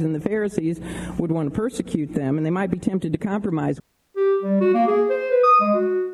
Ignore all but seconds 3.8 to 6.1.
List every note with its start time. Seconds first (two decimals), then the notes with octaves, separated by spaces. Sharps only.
4.16 G4
4.42 G3
4.61 F#4
4.74 A#3
4.87 G#4
5.09 C5
5.31 B4
5.43 D#6
5.60 G#3
5.74 F#4